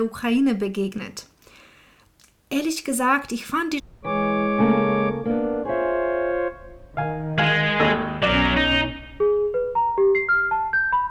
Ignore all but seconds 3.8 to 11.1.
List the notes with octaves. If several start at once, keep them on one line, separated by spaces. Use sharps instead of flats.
E3 G#3 C#5 D6
C#3 A3 A#3
A#3 B3 D4
F4 G#4 C5 C#5 E5
D#3 F5 G#5
G#3 G#4 F5 G#5
G#1 D#2 A4
B1 F#3 C#4 A#4 D5
D#4
G#4
B4
A#5
G4
C7
F6
A5
G6
B5